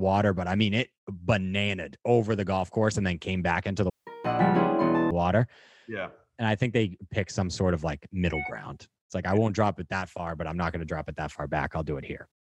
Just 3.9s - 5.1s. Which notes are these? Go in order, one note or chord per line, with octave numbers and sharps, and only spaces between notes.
A#4
A#1 D4 D#5 F#5 E6
C#2 F3 G3 G#3 F#4 B6
B3 C#4 D4 E4 G#4 C5
E1 B3 C6
A5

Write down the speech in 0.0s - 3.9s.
water. But I mean, it bananaed over the golf course and then came back into the